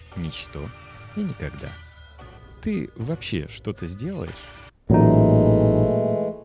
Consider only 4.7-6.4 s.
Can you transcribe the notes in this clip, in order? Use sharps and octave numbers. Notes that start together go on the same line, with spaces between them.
A1 A#2 E3 F#3 G#3 A3 D#4